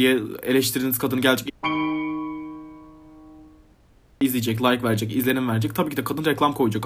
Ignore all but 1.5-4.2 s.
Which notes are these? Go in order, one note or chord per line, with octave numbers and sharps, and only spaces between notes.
D#3 B5 C#6 C#7 D7 G7